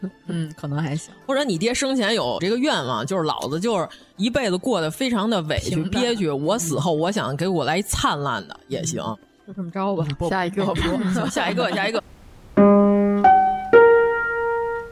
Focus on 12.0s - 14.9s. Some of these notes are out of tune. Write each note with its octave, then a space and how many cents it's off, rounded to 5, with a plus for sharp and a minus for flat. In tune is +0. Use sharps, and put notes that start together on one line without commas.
G#3 -45
F#5 +45
A#4 -5